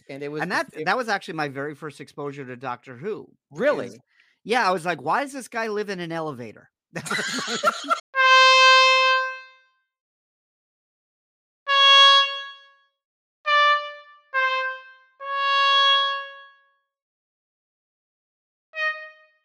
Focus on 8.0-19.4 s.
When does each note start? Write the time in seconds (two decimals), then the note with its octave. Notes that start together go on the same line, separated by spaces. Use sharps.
8.17 C5
11.69 C#5
13.47 D5
14.35 C5
15.22 C#5
18.75 D#5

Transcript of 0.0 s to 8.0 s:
And it was, and that it, that was actually my very first exposure to Doctor Who. Really? yeah, I was like, why does this guy live in an elevator?